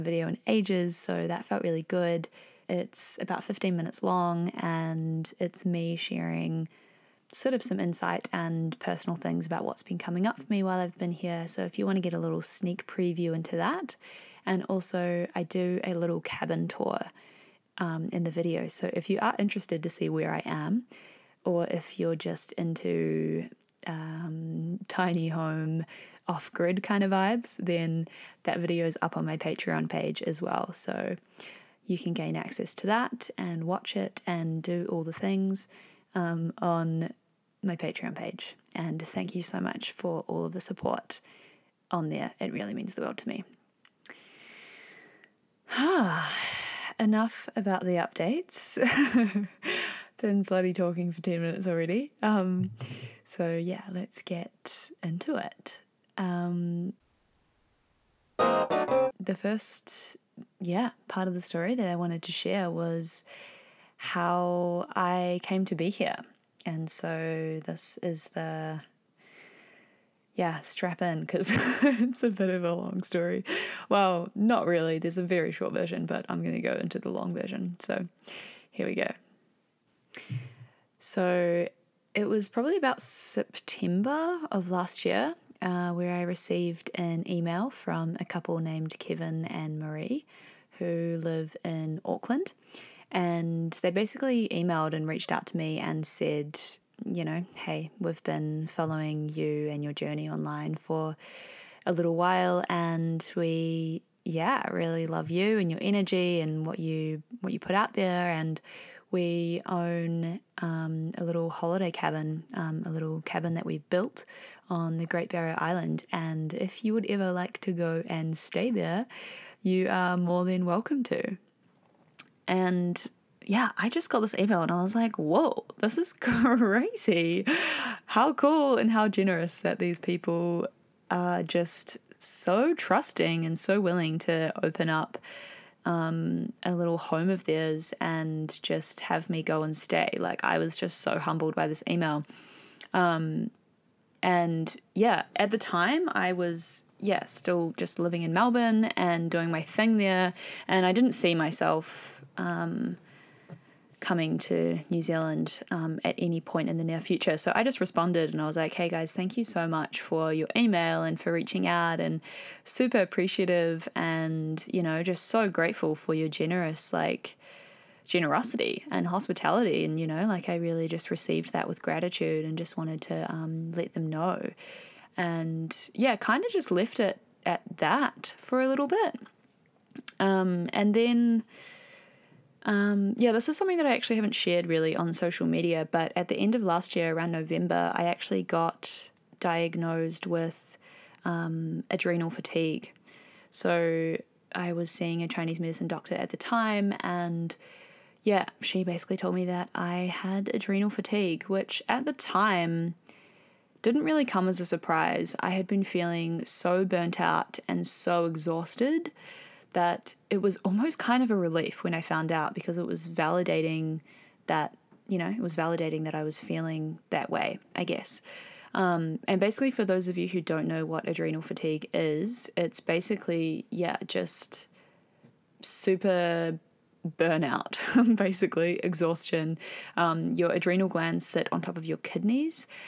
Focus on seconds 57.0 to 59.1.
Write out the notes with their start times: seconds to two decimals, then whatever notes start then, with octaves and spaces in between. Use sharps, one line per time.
58.39 E3 G#3 A#3 C4 A#4 D#5
58.70 F#3 A3 D4 D#4
58.88 C#3 C4